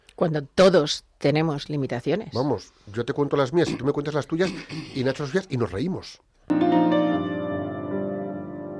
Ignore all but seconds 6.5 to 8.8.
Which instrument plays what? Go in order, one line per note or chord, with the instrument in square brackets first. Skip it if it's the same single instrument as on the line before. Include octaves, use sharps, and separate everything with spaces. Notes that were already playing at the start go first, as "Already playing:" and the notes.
Already playing: [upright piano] A#1 A#2 F3 C4 D4 D#4
F4
F3 D#4
D5
G2
G1
G3
G2